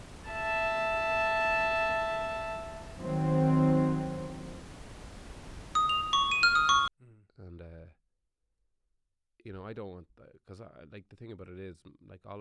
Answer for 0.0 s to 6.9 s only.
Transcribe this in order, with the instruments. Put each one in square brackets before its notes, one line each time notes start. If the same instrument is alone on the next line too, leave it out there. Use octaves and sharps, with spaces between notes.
[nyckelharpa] E5 A5
[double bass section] D#3 F#3 C4
[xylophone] D#6
F7
C#6
D#7
F6
D#6
C#6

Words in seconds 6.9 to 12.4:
Mm. And uh, you know I don't want because I like the thing about it is like all